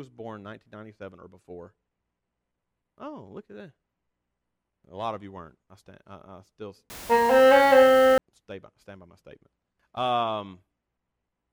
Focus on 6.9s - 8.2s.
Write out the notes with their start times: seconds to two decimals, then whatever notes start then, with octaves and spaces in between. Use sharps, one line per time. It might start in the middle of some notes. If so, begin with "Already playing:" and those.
7.09 A#3
7.30 C4
7.51 C#4
7.72 C4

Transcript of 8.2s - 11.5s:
stay by, stand by my statement. Um,